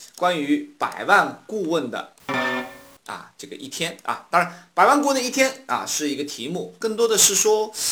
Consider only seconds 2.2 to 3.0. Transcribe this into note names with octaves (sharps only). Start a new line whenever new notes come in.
C3
B2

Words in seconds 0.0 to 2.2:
关于百万顾问的。